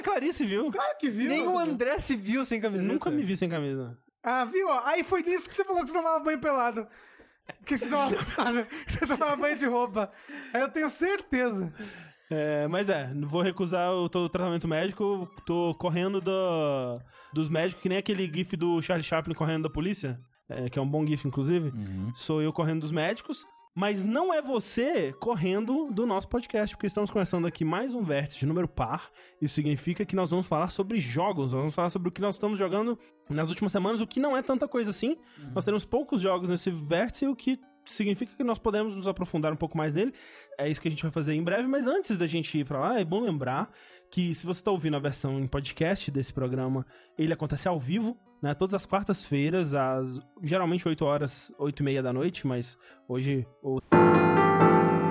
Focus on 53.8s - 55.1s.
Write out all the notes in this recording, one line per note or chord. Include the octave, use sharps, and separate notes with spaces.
A1 G2 F3 A3 F4
F4
G4
A1 G2 F3 A3 A4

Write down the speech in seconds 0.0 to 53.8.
a Clarice viu. Claro que viu. Nem o André se viu sem camiseta. Nunca me vi sem camisa. Ah, viu? Aí foi nisso que você falou que você tomava banho pelado. Que você tomava, você tomava banho de roupa. Aí eu tenho certeza. É, mas é, vou recusar o todo tratamento médico. Tô correndo do, dos médicos, que nem aquele gif do Charlie Chaplin correndo da polícia. é, que é um bom GIF, inclusive, sou eu correndo dos médicos. Mas não é você correndo do nosso podcast, porque estamos começando aqui mais um vértice de número par. Isso significa que nós vamos falar sobre jogos, nós vamos falar sobre o que nós estamos jogando nas últimas semanas, o que não é tanta coisa assim. Nós teremos poucos jogos nesse vértice, o que significa que nós podemos nos aprofundar um pouco mais nele. É isso que a gente vai fazer em breve, mas antes da gente ir pra lá, é bom lembrar que se você tá ouvindo a versão em podcast desse programa, ele acontece ao vivo, né? Todas as quartas-feiras, às geralmente 8 horas, 8 e meia da noite, mas hoje o